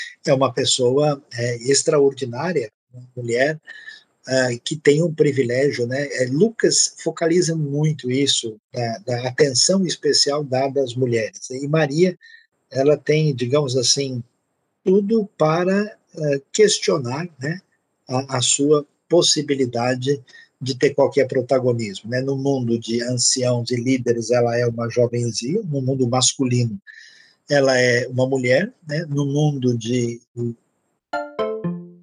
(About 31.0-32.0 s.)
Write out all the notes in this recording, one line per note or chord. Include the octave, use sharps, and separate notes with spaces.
D4 F5
A3 C5
F3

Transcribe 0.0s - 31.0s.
é uma pessoa é, extraordinária, uma mulher uh, que tem um privilégio, né? É, Lucas focaliza muito isso, da, da, atenção especial dada às mulheres. E Maria, ela tem, digamos assim, tudo para uh, questionar, né, a, a, sua possibilidade de ter qualquer protagonismo, né? No mundo de anciãos e líderes, ela é uma jovenzinha, no mundo masculino, ela é uma mulher, né, no mundo de